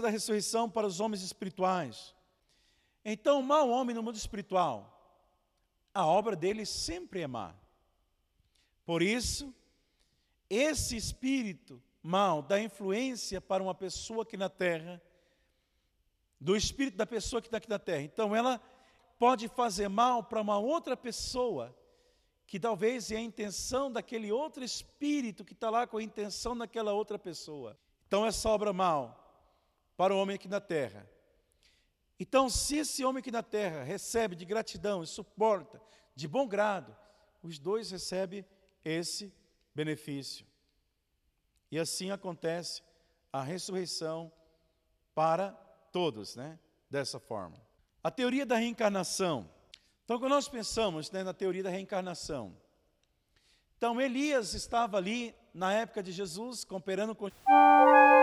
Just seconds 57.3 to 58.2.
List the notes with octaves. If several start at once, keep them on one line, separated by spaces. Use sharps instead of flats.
D4 G5
C5
A#5
G#5
C5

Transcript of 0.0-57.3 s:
da ressurreição para os homens espirituais então, o mau homem no mundo espiritual, a obra dele sempre é má. Por isso, esse espírito mal dá influência para uma pessoa aqui na terra, do espírito da pessoa que está aqui na terra. Então, ela pode fazer mal para uma outra pessoa, que talvez é a intenção daquele outro espírito que está lá com a intenção daquela outra pessoa. Então, essa obra mal para o homem aqui na terra então, se esse homem aqui na terra recebe de gratidão e suporta de bom grado, os dois recebem esse benefício. E assim acontece a ressurreição para todos, né? Dessa forma. A teoria da reencarnação. Então, quando nós pensamos né, na teoria da reencarnação, então Elias estava ali na época de Jesus, cooperando com